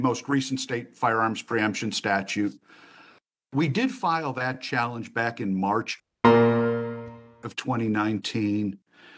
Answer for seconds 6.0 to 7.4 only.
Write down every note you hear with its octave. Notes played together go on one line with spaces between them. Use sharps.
A#2 A#3 A#5 C6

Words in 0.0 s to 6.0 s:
most recent state firearms preemption statute we did file that challenge back in March